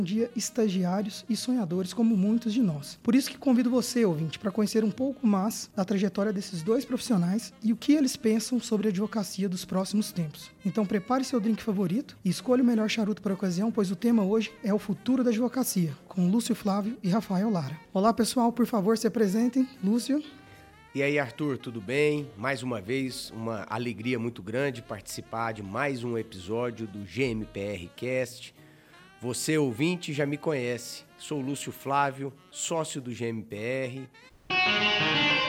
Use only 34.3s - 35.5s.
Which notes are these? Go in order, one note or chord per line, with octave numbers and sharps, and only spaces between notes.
F#4
G#3
G#3
D#3
D4
C5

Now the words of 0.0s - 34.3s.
dia estagiários e sonhadores como muitos de nós. Por isso que convido você, ouvinte, para conhecer um pouco mais da trajetória desses dois profissionais e o que eles pensam sobre a advocacia dos próximos tempos. Então prepare seu drink favorito e escolha o melhor charuto para a ocasião, pois o tema hoje é o futuro da advocacia, com Lúcio Flávio e Rafael Lara. Olá, pessoal, por favor, se apresentem. Lúcio. E aí, Arthur, tudo bem? Mais uma vez, uma alegria muito grande participar de mais um episódio do GMPR Cast. Você, ouvinte, já me conhece. Sou Lúcio Flávio, sócio do GMPR,